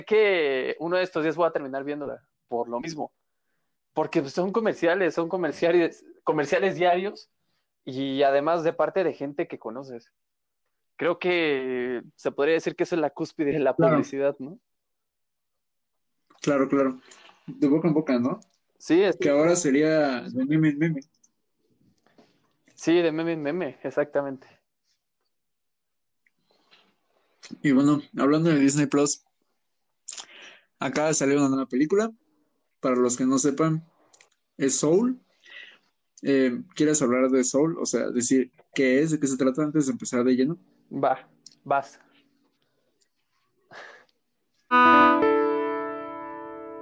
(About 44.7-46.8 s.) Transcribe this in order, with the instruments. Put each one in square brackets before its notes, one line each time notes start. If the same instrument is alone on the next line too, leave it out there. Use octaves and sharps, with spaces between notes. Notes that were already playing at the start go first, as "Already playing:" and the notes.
Already playing: [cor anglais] B3 [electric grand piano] E4
[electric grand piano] E4
D4
E4
A4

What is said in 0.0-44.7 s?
que uno de estos días voy a terminar viéndola por lo mismo. Porque pues, son comerciales, son comerciales, comerciales diarios y además de parte de gente que conoces. Creo que se podría decir que eso es la cúspide de la Claro. publicidad, ¿no? Claro, claro. De boca en boca, ¿no? Sí, es- Que ahora sería de meme en meme. sí, de meme en meme, exactamente. Y bueno, hablando de Disney Plus, acaba de salir una nueva película. Para los que no sepan, es Soul. Eh, ¿quieres hablar de Soul? O sea, decir qué es, de qué se trata antes de empezar de lleno. Va, vas.